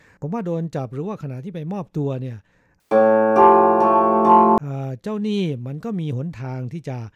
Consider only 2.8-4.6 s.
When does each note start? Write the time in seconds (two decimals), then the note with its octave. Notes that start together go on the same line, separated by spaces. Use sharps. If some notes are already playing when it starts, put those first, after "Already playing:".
2.91 A2
3.36 F3 G4
3.80 A3
4.25 F3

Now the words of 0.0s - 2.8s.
ผมว่าโดนจับหรือว่าขณะที่ไปมอบตัวเนี่ย